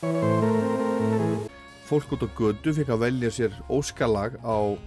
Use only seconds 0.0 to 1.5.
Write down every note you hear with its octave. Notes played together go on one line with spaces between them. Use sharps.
E3 C#5
C#5
A2 C5
A3 A#4
C4
A3 A#4
A2
A4
E3 G#4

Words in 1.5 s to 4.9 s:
fólk út á götu fikk að velja sér óskalag á